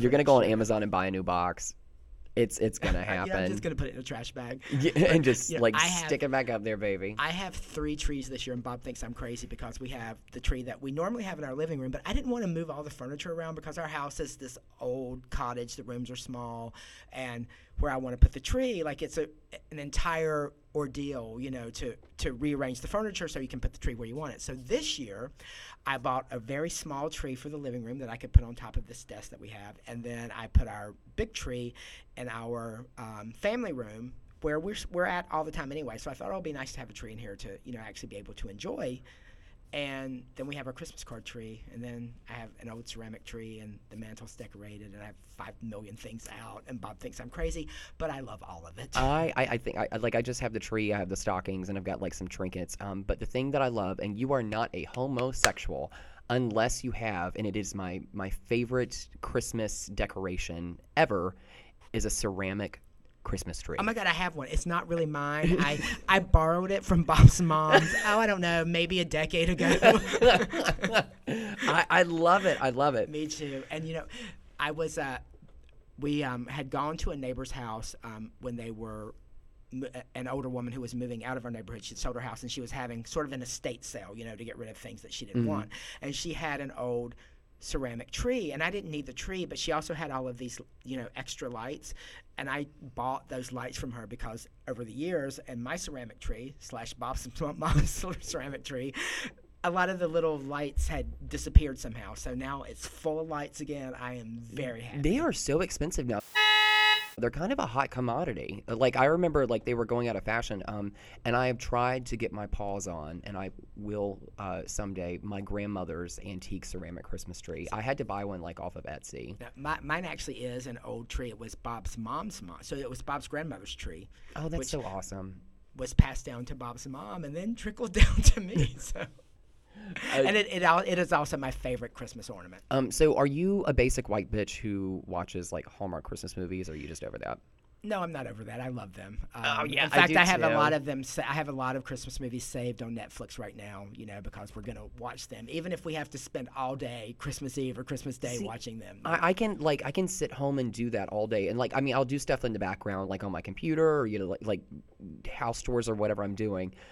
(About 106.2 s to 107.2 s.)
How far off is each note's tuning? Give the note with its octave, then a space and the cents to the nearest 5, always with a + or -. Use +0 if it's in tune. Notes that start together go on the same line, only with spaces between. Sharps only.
G#4 +45 B5 -30